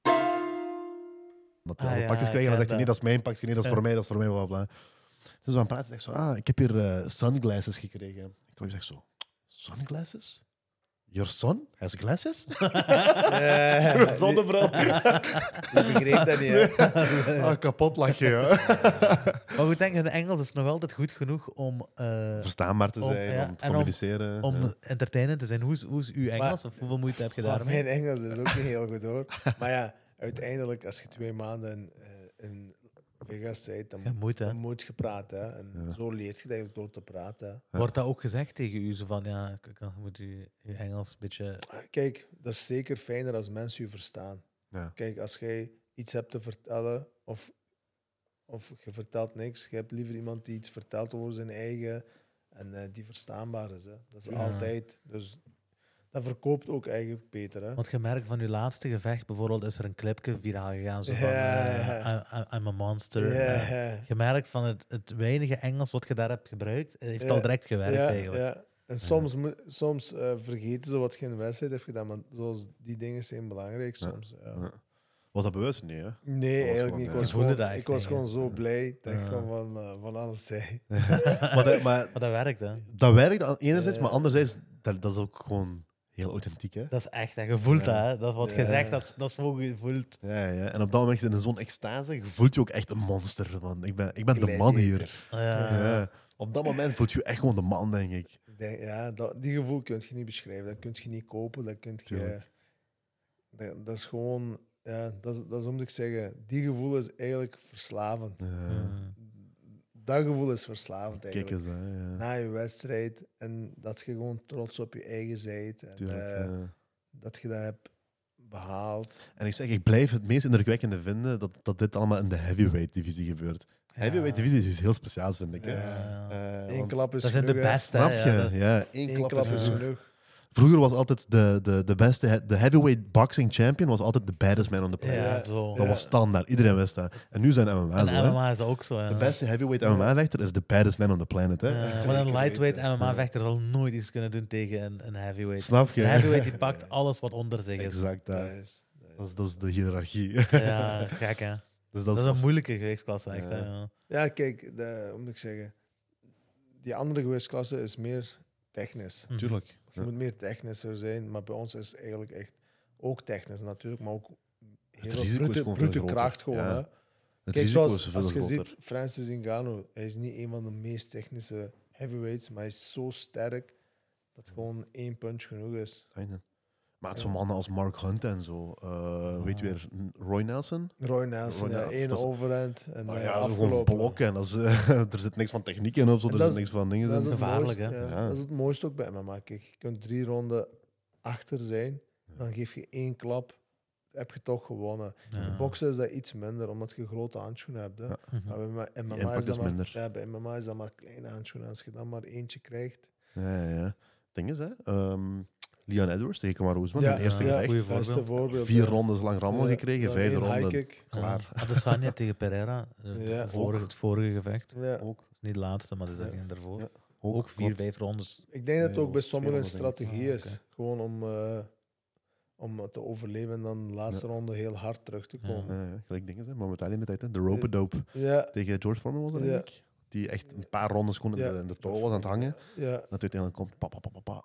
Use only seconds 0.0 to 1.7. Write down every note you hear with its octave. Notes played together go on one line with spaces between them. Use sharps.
D#4 F4 A4 C#5 E5 F5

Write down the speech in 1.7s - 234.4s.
Dat die Ah, ja, pakjes krijgen en dan zegt hij, nee, dat is mijn pakje, nee, dat is voor Ja. mij, dat is voor mij, bla bla. Dus we aan het praten, zegt zo, ah, ik heb hier eh, sunglasses gekregen. Ik hoor je zegt zo, sunglasses? Your son has glasses? Eh, Zonnebril. Die begreep dat niet, hè. ah, kapot lachen, ja. Maar ik denk, in Engels is het nog altijd goed genoeg om, eh, Verstaanbaar te Om- zijn, ja, om te en om- communiceren. om ja. entertainend te zijn. Hoe is, hoe is uw Engels? Of hoeveel moeite heb je Maar daarmee? mijn Engels is ook niet heel goed hoor. Maar ja, uiteindelijk, als je twee maanden eh, in Vegas bent, dan, hè? dan moet je praten. hè. En Ja. zo leert je eigenlijk door te praten. hè. Wordt dat ook gezegd tegen u? Zo van, ja, moet u uw Engels een beetje... Kijk, dat is zeker fijner als mensen je verstaan. Ja. Kijk, als jij iets hebt te vertellen of, of je vertelt niks, je hebt liever iemand die iets vertelt over zijn eigen en eh, die verstaanbaar is. Hè. Dat is Ja. altijd. Dus dat verkoopt ook eigenlijk beter. Hè. Want je merkt van uw laatste gevecht bijvoorbeeld, is er een clipje viraal gegaan. Zo van, eh. I'm, I'm a monster. Eh, je merkt van het, het weinige Engels wat je daar hebt gebruikt, eh, heeft al direct gewerkt eigenlijk. Ja. En soms, soms eh, vergeten ze wat je in een wedstrijd hebt gedaan, maar zoals die dingen zijn belangrijk soms. Ja. Ja. Was dat bewust? Nee, hè? Nee, eigenlijk gewoon, niet. Ik was, Je gewoon, ik was zo blij dat ik gewoon van, van alles zei. maar, dat, maar Maar dat werkt, hè. dat werkt enerzijds, Ja. maar anderzijds, dat, dat is ook gewoon heel authentiek. Hè? Dat is echt, hè. je voelt Ja. dat. Hè. Dat wat je zegt, dat, is- dat is zo gevoeld. Ja, ja. En op dat moment in zo'n extase je voelt je ook echt een monster. Van, ik ben, ik ben de man hier. Gladiator. Ja. Ja. Op dat moment voelt je je echt gewoon de man, denk ik. Ik denk, ja, dat, die gevoel kun je niet beschrijven. Dat kun je niet kopen. Dat, kunt je, Tuurlijk. dat, dat is gewoon ja, dat, is, dat is om te zeggen. Die gevoel is eigenlijk verslavend. Ja. Dat gevoel is verslavend Kijk eigenlijk. eens, hè. Ja. Na je wedstrijd en dat je gewoon trots op je eigen bent. En Tuurlijk, eh, ja. dat je dat hebt behaald. En ik zeg, ik blijf het meest indrukwekkende vinden dat, dat dit allemaal in de heavyweight divisie gebeurt. Heavyweight divisie is iets heel speciaals, vind ik. hè. Ja. Eh, Eén klap is Dat zijn de beste. Snap hè, je? ja, dat- Ja, één Eén klap, klap is is genoeg. Vroeger was altijd de, de, de beste, de heavyweight boxing champion was altijd de baddest man on the planet. Ja, Ja. zo. Dat Ja. was standaard, iedereen wist dat. En nu zijn MMA En zo, hè. MMA is ook zo. Ja. De beste heavyweight MMA-vechter is de baddest man on the planet. Hè. Ja, maar een lightweight weten. MMA-vechter zal nooit iets kunnen doen tegen een, een heavyweight. Snap je? Een heavyweight die pakt alles wat onder zich is. Exact, Dat dat. is, dat is- Dat de hiërarchie. Ja, gek hè. Dus Dat dat is een moeilijke gewichtsklasse echt. Hè. Ja. Ja. Ja, kijk, de, hoe moet ik zeggen? Die andere gewichtsklasse is meer technisch. Mhm. Tuurlijk. Je moet meer technischer zijn, maar bij ons is eigenlijk echt ook technisch natuurlijk, maar ook heel brute, brute kracht gewoon. Hè? Het Kijk, zoals als je groter. ziet, Francis Ngannou, hij is niet een van de meest technische heavyweights, maar hij is zo sterk dat gewoon één punch genoeg is. Maar het zijn mannen als Mark Hunt en zo. eh hoe heet je weer? Roy Nelson? Roy Nelson, Roy ja, Nelson, één dat is- overhand en Oh eh, ja, gewoon afgelopen. blokken. En dat is, eh, er zit niks van techniek in of zo. En Er zit is- niks van dingen Dat is, Gevaarlijk, mooiste, hè? ja, Ja. dat is het mooiste ook bij MMA. Kijk, je kunt drie ronden achter zijn, dan geef je één klap, heb je toch gewonnen. Ja. In boksen is dat iets minder, omdat je grote handschoenen hebt. Hè. Ja. Mhm. Maar bij MMA is dat is maar, ja, bij MMA is dat maar kleine handschoenen. Als je dan maar eentje krijgt. Ja, ja, ja. Ding is, hè. ehm, Leon Edwards tegen Kamar Oesman. Ja, zijn eerste ja, gevecht. Beste voorbeeld. voorbeeld. Vier ja. rondes lang rammel Ja, gekregen. dan Vijfde één high ronde. kick. Klaar. Ja. Adesanya tegen Pereira. eh, Ja, het, vorige, het vorige gevecht. Ja. Ook. Niet de laatste, maar de Ja. daarvoor. Ja. Ook, vier, vijf rondes. Ik denk dat het ook bij sommigen een strategie Ah, is. Gewoon om, eh, om te overleven en dan de laatste ronde heel hard terug te komen. Ja, ja, gelijk dingen, hè. Momenteel in de tijd. hè. De rope dope Ja, tegen George Foreman was dat, Ja. denk ik. Die echt een paar rondes gewoon in Ja. de, in de touw was aan het hangen. ja, Dat uiteindelijk komt pa, pa, pa, pa, pa.